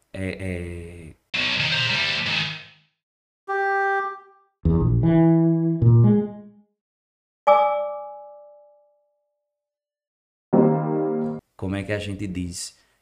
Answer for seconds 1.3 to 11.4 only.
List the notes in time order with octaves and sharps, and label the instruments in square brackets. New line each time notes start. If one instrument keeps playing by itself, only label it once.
[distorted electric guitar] B2 F#3
D#3
C5 A#5
D2 G3
G#2 D#3
[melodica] G4
[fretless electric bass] E2
A#1
E3
A#2
G#3
[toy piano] D5 G#5 D6 E6
[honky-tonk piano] D#3 G3 A#3 C4 D#4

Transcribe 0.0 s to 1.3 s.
é, é,